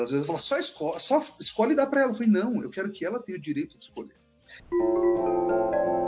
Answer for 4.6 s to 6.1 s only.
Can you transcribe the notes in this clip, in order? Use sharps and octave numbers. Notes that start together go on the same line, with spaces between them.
F4
A2 E4
G4
F4
F3 A3 C4
A4
A2 B4
D5
F3 A3 C4